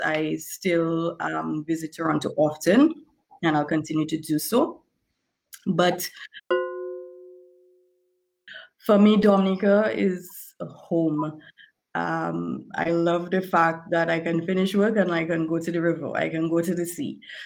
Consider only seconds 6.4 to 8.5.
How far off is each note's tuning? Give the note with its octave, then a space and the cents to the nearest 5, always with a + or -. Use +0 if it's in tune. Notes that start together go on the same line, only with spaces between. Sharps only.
F#4 -30 C5 -25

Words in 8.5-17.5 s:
for me, Dominica is home. Um, I love the fact that I can finish work and I can go to the river, I can go to the sea.